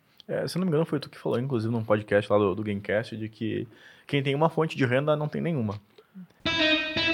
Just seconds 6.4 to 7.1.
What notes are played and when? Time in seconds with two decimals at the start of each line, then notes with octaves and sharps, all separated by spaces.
6.46 E4
6.59 D#4
6.97 E4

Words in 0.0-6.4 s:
É, se não me engano, foi tu que falou, inclusive, num podcast lá do, do Gamecast, de que quem tem uma fonte de renda não tem nenhuma.